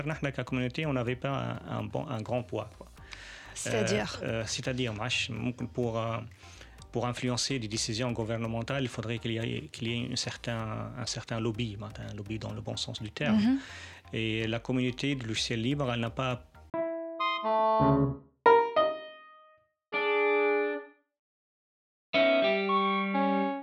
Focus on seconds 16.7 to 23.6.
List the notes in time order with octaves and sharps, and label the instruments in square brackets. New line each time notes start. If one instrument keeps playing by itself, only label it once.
[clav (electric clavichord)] E4
[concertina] C6 D#6
A3
[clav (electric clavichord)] D2 C#3
[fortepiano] A#4
D#5
[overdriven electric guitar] D4 [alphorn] G#4 [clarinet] D6
[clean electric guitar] B3 C#4 D#4 [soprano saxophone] E5
[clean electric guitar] G3 G4
[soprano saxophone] C#6
C#4